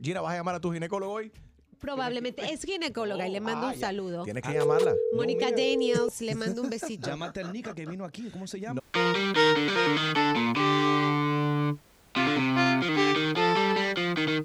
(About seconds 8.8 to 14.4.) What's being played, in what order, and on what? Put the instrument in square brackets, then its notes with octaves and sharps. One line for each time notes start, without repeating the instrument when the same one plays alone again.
[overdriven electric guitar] F3 [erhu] A#4
[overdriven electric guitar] G3
[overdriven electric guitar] D#3 [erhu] A#4
[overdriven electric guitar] D3
G3
[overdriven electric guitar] F3 [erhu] A#4
[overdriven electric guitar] D3
D#3
[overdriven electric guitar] D3 [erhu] A4
[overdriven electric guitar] A#2
[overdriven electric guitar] D3 [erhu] G4
[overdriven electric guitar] C3 [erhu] F4
[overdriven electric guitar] D3
C3
[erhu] F4
[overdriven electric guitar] F3
D#3
[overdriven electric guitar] D3 [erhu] G4
[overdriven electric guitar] D#3
[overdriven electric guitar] F3 [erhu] A4
[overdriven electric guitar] G3
G3
F3
D#3
D#3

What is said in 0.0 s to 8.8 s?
Gina, ¿vas a llamar a tu ginecólogo hoy? Probablemente es ginecóloga y le mando Ah, un ya. saludo. Tienes que llamarla. Mónica Daniels, le mando un besito. Llámate al Nica que vino aquí. ¿Cómo se llama?